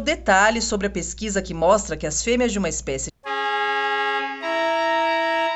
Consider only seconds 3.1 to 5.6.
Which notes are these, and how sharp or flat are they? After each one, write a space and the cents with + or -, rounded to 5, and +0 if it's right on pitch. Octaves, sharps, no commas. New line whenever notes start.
C#4 -30 G#4 +0
E4 +0 A#5 +0